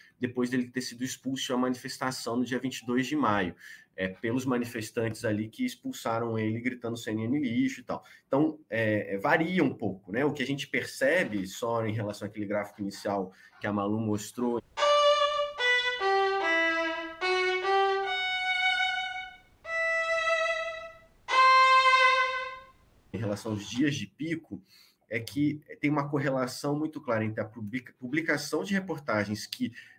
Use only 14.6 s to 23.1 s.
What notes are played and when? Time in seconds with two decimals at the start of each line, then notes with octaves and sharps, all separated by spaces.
14.77 D5
15.58 B4
16.00 G4
16.41 E4
17.21 F#4
17.63 G4
18.04 F#5
19.66 E5
21.29 C5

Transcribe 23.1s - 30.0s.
em relação aos dias de pico, é que tem uma correlação muito clara entre a publicação de reportagens que